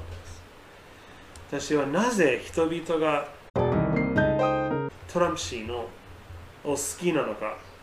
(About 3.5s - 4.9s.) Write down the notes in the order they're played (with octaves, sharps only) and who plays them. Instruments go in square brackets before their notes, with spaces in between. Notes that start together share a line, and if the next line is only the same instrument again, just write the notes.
[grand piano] E1 B2 D5 [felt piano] G#4 [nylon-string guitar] A4 C5
[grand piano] C2 [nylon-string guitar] D#3 [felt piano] E3
[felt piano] A#3 C4 C7
[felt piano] C#2 D#5 G6 [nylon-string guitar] D#4 A4
[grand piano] C5 G5 D#6
[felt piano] C#3 [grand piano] A#4